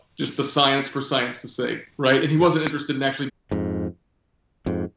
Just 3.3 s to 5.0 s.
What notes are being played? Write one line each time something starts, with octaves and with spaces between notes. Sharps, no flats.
F2 G#2
F2 G#2